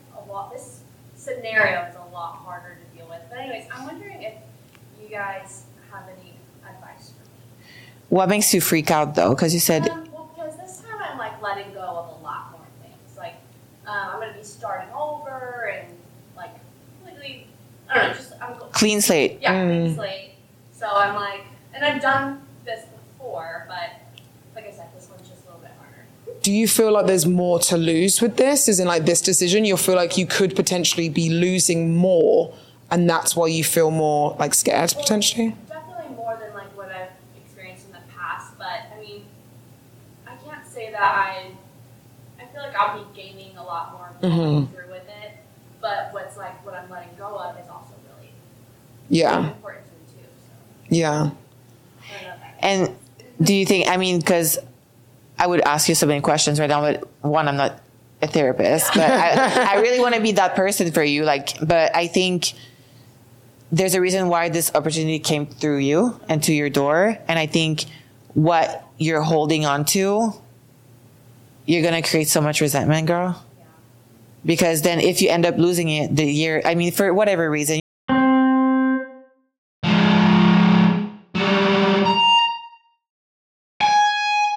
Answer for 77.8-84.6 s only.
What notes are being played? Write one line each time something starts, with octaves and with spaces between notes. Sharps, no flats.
C4
F3 G#3
F#3 G3
A#5
G#5